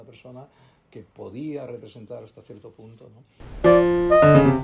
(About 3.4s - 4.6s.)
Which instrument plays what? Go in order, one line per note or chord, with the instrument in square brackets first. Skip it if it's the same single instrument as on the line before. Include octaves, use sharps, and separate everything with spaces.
[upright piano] F3 [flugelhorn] D5
[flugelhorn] D#5
[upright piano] D3
C#3
C3